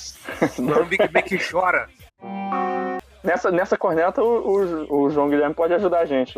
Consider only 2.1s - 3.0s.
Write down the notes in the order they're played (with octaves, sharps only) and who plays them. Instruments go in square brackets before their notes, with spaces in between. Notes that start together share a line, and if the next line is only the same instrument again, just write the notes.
[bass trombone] A#2 [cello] G3 G4
[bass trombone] C4 [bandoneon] F#4 [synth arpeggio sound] C#6 D#6 E6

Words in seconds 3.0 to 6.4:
Nessa, nessa corneta, o, o, o João Guilherme pode ajudar a gente.